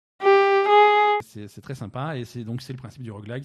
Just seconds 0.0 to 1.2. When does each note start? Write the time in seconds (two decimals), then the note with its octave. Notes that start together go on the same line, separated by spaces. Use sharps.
0.23 G4
0.68 G#4